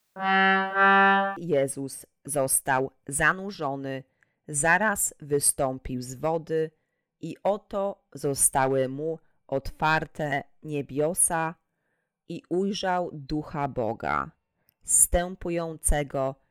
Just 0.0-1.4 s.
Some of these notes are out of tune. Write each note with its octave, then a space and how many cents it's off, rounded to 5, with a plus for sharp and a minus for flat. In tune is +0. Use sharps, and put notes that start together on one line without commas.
G3 -35
G3 +0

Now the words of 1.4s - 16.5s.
Jezus został zanurzony, zaraz wystąpił z wody i oto zostały mu otwarte niebiosa i ujrzał ducha Boga, stępującego